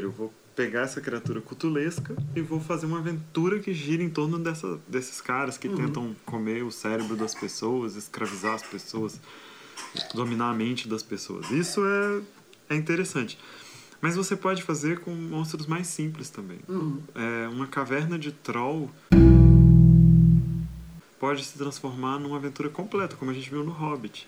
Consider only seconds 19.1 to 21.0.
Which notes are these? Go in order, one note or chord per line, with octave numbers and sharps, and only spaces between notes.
B1 E3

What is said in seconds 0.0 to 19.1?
Eu vou pegar essa criatura cutulesca e vou fazer uma aventura que gira em torno dessa, desses caras que tentam comer o cérebro das pessoas, escravizar as pessoas, dominar a mente das pessoas. Isso é, é interessante. Mas você pode fazer com monstros mais simples também. É, uma caverna de troll